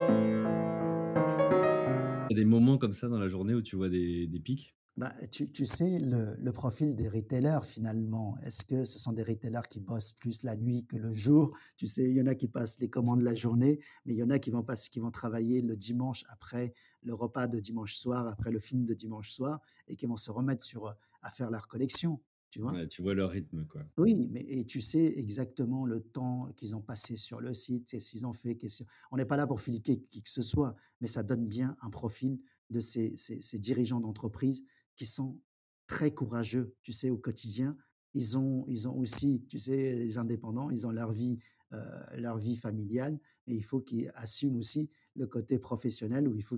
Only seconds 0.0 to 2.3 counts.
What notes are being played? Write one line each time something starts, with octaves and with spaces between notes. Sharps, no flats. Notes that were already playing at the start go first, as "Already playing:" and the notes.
Already playing: E3 C5 C#5
A2
E3
E3
D#3 C5
C#5
F#3
D#5
C3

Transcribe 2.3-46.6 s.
as des moments comme ça dans la journée où tu vois des des pics? Bah, tu tu sais le le profil des retailers finalement. Est-ce que ce sont des retailers qui bossent plus la nuit que le jour? Tu sais, il y en a qui passent les commandes la journée, mais il y en a qui vont passer qui vont travailler le dimanche après le repas de dimanche soir, après le film de dimanche soir et qui vont se remettre sur, heu, à faire leur collection, tu vois? Ouais, tu vois leur rythme, quoi. Oui, mais et tu sais exactement le temps qu'ils ont passé sur le site, qu'est-ce qu'ils ont fait, on n'est pas là pour fliquer qui que ce soit, mais ça donne bien un profil de ces ces ces dirigeants d'entreprise qui sont très courageux, tu sais, au quotidien. Ils ont ils ont aussi, tu sais, les indépendants, ils ont leur vie, heu, leur vie familiale et il faut qu'ils assument aussi le côté professionnel où il faut